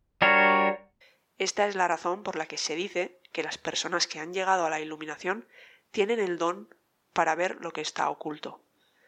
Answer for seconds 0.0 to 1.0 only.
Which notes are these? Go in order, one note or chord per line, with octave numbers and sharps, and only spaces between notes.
G3 D4 F#4 A#4 C#5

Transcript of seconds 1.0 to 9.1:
Esta es la razón por la que se dice que las personas que han llegado a la iluminación tienen el don para ver lo que está oculto.